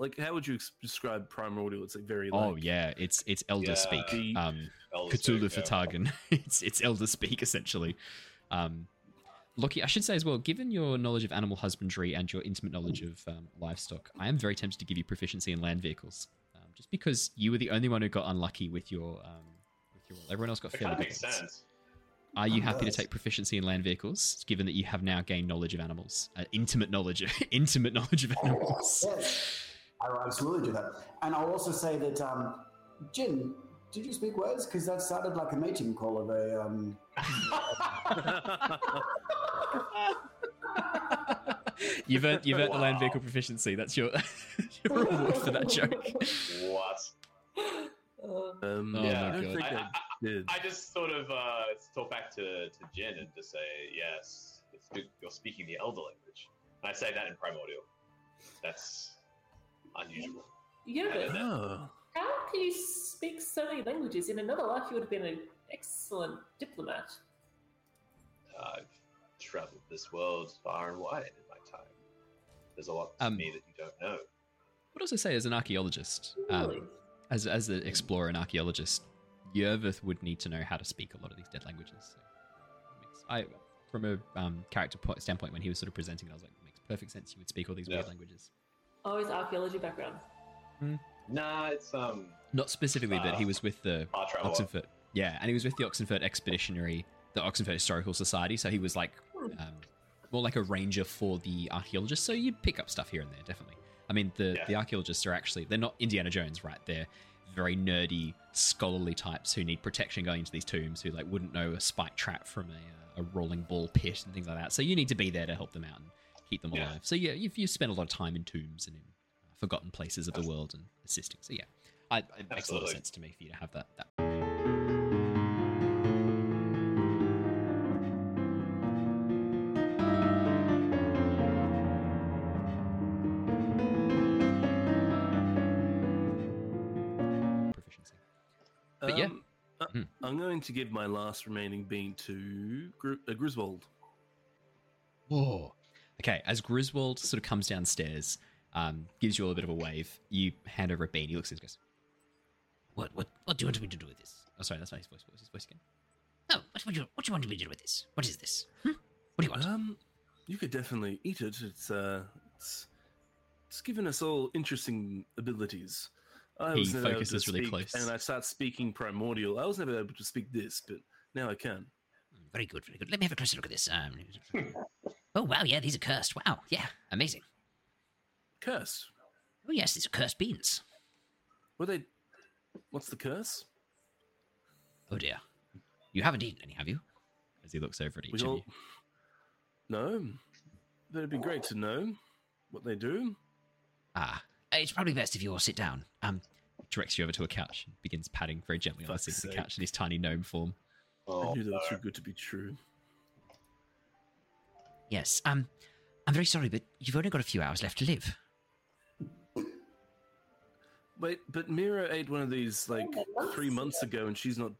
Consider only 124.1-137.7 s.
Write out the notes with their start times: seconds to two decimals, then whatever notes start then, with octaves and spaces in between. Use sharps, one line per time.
124.18 E2 G#4
124.41 E2 A4
124.58 G#4
124.65 B2 A4
124.88 B2 G#4
125.12 G#2
125.35 G#2
125.58 F3
125.81 F3
126.04 A2
126.28 A2
126.51 E3
126.74 E3
126.97 G#2 G4
127.20 G#2 G4
127.44 F3 D#4
127.67 F3 D4
127.84 C4
127.90 G2 C#4
128.13 G2
128.36 E3 C4
128.60 E3
128.82 A#2
129.06 A#2
129.29 F3
129.52 F3
129.75 F3 D#4
129.99 G2 E4
130.07 D#4
130.14 E4
130.22 G2 D#4
130.45 D3 D#4
130.68 F3 D4
130.92 F2 C#4
131.15 F2 C4
131.38 C#3 A#3
131.61 E3
131.84 E2
132.09 E2
132.31 C#3
132.55 G2
132.78 G2
133.01 D#3
133.24 D#3
133.47 A2 A#3
133.71 A2
133.79 B3
133.94 E3
134.10 C4
134.17 E3
134.40 G2 C4
134.63 G2 C#4
134.87 E3 D#4
135.10 E3 E4
135.33 G2 D4
135.56 G2 C#4
135.79 E3
136.03 E3 B3
136.26 A2
136.49 A2
136.73 F3
136.96 F3
137.19 A#2 C#4
137.42 A#2